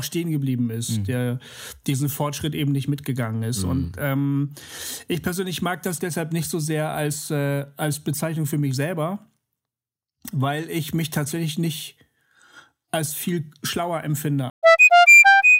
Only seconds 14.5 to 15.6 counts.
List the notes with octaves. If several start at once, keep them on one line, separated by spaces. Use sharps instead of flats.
E5
D#7
F5
D7
G5
D#7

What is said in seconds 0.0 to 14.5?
stehen geblieben ist, mhm. der diesen Fortschritt eben nicht mitgegangen ist. Mhm. Und ähm, ich persönlich mag das deshalb nicht so sehr als, äh, als Bezeichnung für mich selber, weil ich mich tatsächlich nicht als viel schlauer empfinde